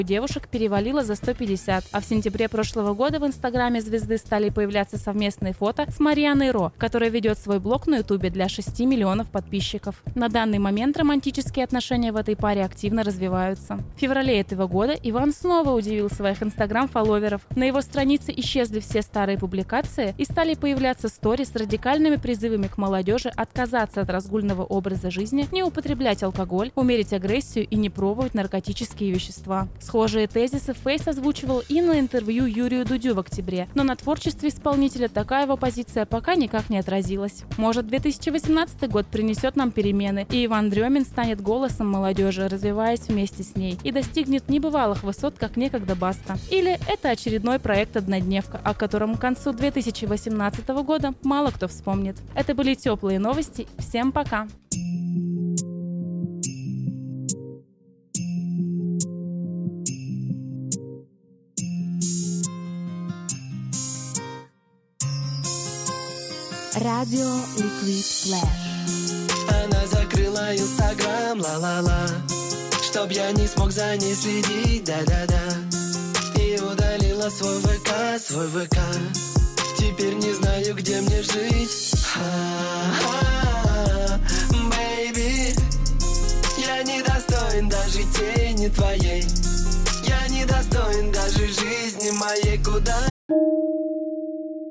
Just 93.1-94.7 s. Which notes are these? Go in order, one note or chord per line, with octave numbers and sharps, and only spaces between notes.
D#4 E4 D#5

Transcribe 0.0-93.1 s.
девушек перевалило за 150, а в сентябре прошлого года в инстаграме звезды стали появляться совместные фото с Марианой Ро, которая ведет свой блог на ютубе для 6 миллионов подписчиков. На данный момент романтические отношения в этой паре активно развиваются. В феврале этого года Иван снова удивил своих инстаграм-фолловеров. На его странице исчезли все старые публикации и стали появляться стори с радикальными призывами к молодежи отказаться от разгульного образа жизни, не употреблять алкоголь, умерить агрессию и не пробовать наркотические вещества. Схожие тезисы Фейс озвучивал и на интервью Юрию Дудю в октябре, но на творчестве исполнителя такая его позиция пока никак не отразилась. Может, 2018 год принесет нам перемены, и Иван Дремин станет голосом молодежи, развиваясь вместе с ней, и достигнет небывалых высот, как некогда Баста. Или это очередной проект «Однодневка», о котором к концу 2018 года мало кто вспомнит. Это были теплые новости. Всем пока! Радио Liquid Flash. Она закрыла инстаграм, ла-ла-ла. Чтоб я не смог за ней следить, да-да-да. И удалила свой ВК, свой ВК. Теперь не знаю, где мне жить. Ха-ха, Бэйби Я не достоин даже тени твоей. Я не достоин даже жизни моей. Куда